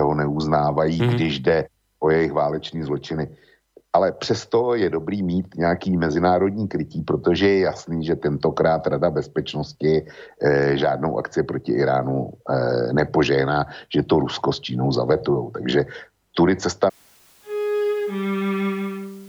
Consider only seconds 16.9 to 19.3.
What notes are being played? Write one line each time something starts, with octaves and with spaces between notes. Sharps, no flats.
G#4
G3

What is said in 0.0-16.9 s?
ho neuznávají, hmm. když jde o jejich váleční zločiny. Ale přesto je dobrý mít nějaký mezinárodní krytí, protože je jasný, že tentokrát Rada bezpečnosti e, žádnou akci proti Iránu e, nepožehná, že to Rusko s Čínou zavetujou. Takže tudy cesta